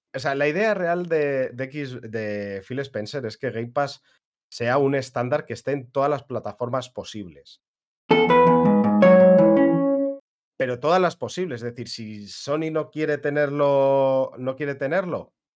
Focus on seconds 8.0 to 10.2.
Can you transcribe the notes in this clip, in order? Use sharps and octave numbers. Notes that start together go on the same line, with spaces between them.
E2 A4
E2 B4
E2
G#2
G#2
F#3 C#5
G#2
E3
C#4